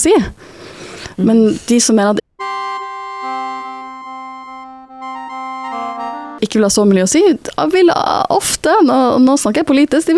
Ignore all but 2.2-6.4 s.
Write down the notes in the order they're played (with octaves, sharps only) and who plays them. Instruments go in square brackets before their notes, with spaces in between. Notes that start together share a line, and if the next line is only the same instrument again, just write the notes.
[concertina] G4 C6
G4
C4
C4
C4
C4
C4
C6
A#5
C4 C6
A#5
A#3 C6
A#5
D4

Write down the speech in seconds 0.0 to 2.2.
å si. Men de som mener at